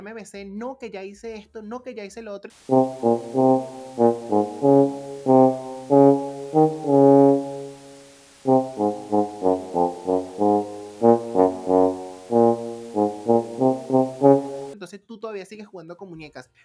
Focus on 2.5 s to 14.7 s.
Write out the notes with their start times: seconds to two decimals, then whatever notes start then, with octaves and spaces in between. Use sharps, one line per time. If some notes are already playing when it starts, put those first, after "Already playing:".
2.71 C3
3.03 A#2
3.35 C3
3.98 A#2
4.30 G#2
4.63 C#3
5.27 C3
5.91 C#3
6.55 D#3
6.86 C#3
8.47 C3
8.78 G#2
9.11 G#2
9.42 F#2
9.74 F2
10.06 F#2
10.39 G#2
11.02 A#2
11.35 F#2
11.67 F#2
12.31 A#2
12.95 G#2
13.28 A#2
13.60 C3
13.91 C3
14.23 C#3